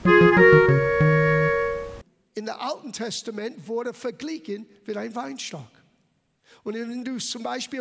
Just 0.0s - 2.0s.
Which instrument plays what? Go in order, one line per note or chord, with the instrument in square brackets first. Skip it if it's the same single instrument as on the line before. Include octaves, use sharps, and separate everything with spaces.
[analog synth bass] F#3 [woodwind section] F4 G#4
[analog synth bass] F3
[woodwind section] G#4
[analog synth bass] F#3 [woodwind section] F#4 A#4
[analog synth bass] D#3
[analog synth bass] C#3 [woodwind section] A#4 C#5
[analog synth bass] D#3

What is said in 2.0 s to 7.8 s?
in dem Alten Testament wurde verglichen mit einem Weinstock. Und wenn du zum Beispiel